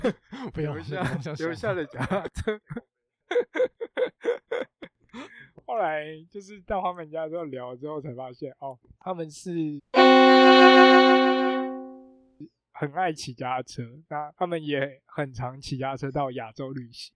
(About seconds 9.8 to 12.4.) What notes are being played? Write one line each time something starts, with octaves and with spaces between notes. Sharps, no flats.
C4 F#4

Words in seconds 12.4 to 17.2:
很爱骑脚踏车，那他们也很常骑脚踏车到亚洲旅行。